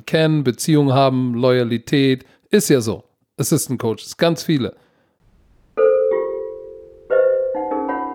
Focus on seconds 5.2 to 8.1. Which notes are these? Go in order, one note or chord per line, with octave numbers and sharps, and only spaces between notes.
A4 A#4 C5
F4 G4
G4 B4 C5 D#5 E5
D#4 F#5
C#4 D#4 G#4 A#4
F4 C#5 F#5 B5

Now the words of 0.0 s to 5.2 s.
kennen, Beziehungen haben, Loyalität. Ist ja so. Assistant Coaches, ganz viele.